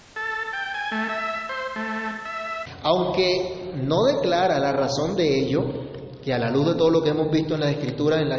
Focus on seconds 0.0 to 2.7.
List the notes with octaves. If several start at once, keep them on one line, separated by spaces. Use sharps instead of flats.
A4
G5
G#5
A3
E5
C5
A3
E5